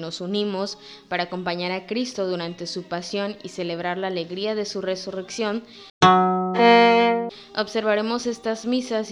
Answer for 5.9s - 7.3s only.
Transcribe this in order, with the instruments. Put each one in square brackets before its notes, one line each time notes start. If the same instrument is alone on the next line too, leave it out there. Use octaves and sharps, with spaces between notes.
[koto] F#3
[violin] A#3